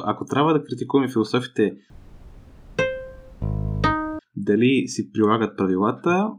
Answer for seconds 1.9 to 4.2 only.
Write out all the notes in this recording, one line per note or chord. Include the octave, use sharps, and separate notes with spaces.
C5
G#1
D#4